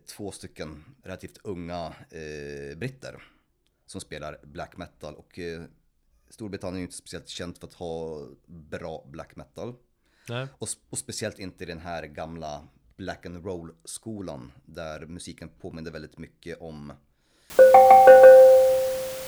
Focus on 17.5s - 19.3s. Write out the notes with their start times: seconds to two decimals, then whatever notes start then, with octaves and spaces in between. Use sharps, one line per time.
17.59 C5
17.74 G5
17.91 G5
18.07 C5
18.23 C5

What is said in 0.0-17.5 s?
två stycken relativt unga eh, britter som spelar black metal och eh, Storbritannien är ju inte speciellt känt för att ha bra black metal. Och, och speciellt inte den här gamla black and roll skolan där musiken påminner väldigt mycket om